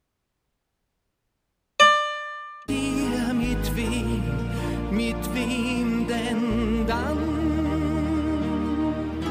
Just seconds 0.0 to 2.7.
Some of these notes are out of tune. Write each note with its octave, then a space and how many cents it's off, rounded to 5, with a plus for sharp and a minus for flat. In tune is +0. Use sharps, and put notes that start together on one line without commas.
D5 +20